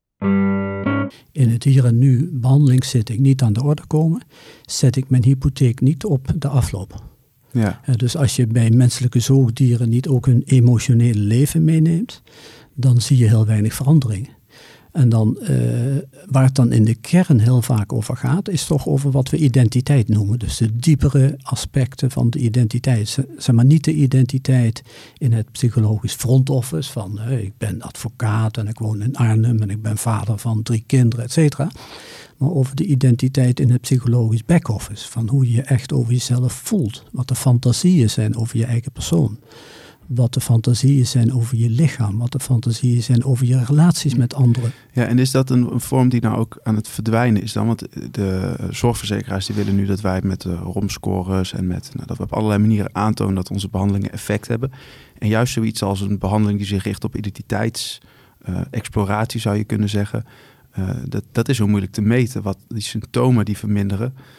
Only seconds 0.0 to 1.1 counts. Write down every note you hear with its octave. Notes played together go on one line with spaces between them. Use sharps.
G2 G3
G#2 C#4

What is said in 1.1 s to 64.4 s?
in het hier en nu behandelingszitting niet aan de orde komen, zet ik mijn hypotheek niet op de afloop. ja. Dus als je bij menselijke zoogdieren niet ook hun emotionele leven meeneemt, dan zie je heel weinig veranderingen. En dan, eh, waar het dan in de kern heel vaak over gaat, is toch over wat we identiteit noemen. Dus de diepere aspecten van de identiteit. Zeg maar niet de identiteit in het psychologisch front office van eh, ik ben advocaat en ik woon in Arnhem en ik ben vader van drie kinderen, et cetera. Maar over de identiteit in het psychologisch back-office. Van hoe je echt over jezelf voelt. Wat de fantasieën zijn over je eigen persoon. Wat de fantasieën zijn over je lichaam. Wat de fantasieën zijn over je relaties met anderen. Ja, en is dat een, vorm die nou ook aan het verdwijnen is dan? Want de zorgverzekeraars die willen nu dat wij met de ROM-scores en met nou, dat we op allerlei manieren aantonen dat onze behandelingen effect hebben. En juist zoiets als een behandeling die zich richt op identiteitsexploratie zou je kunnen zeggen. eh, dat, dat is zo moeilijk te meten. Wat die symptomen die verminderen,